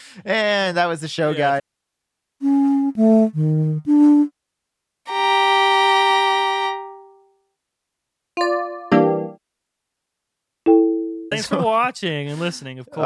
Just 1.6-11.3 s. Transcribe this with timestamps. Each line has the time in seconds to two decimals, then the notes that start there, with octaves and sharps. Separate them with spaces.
2.42 C#4
2.96 A3
3.34 D#3
3.86 D4
5.12 G4 A#5
8.37 F4 D5
8.92 E3 G3 A#3 D4 G4
10.66 E4 A4 G5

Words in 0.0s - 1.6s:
And that was the show, Yeah, guys.